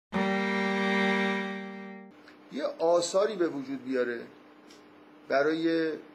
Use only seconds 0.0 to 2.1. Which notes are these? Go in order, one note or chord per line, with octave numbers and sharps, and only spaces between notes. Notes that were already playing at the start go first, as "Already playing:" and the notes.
G3 A#3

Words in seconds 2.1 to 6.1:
یه آثاری به وجود بیاره برای